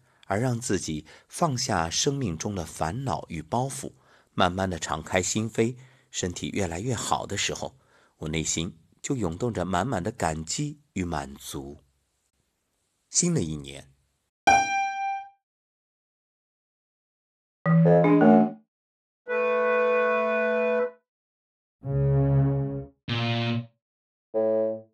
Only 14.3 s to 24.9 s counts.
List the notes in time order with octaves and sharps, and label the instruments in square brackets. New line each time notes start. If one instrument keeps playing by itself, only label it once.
[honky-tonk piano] G5
[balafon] E3
[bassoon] F2
[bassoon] G#3 [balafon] D4
[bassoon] F#2 [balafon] A3
[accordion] A3 B4
[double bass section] C#2 C#3
[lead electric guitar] A#2
[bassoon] A2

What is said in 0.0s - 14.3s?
而让自己放下生命中的烦恼与包袱，慢慢的敞开心扉，身体越来越好的时候，我内心就涌动着满满的感激与满足。新的一年，